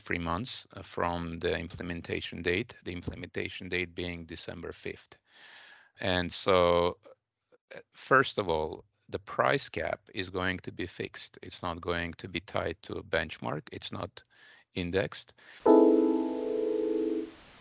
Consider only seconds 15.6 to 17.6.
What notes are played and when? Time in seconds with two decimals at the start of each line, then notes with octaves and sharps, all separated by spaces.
15.66 C4 D#4 E4 G#4 A4 B4